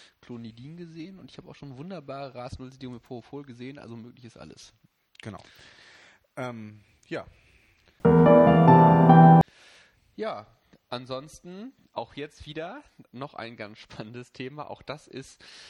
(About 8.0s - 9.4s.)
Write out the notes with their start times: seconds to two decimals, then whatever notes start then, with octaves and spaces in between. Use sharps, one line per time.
8.05 E2 A#4
8.26 E3 D5
8.47 E2 F5
8.67 C3 A5
8.88 E2
9.09 E3 G5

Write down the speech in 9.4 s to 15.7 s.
Ja, ansonsten auch jetzt wieder noch ein ganz spannendes Thema. Auch das ist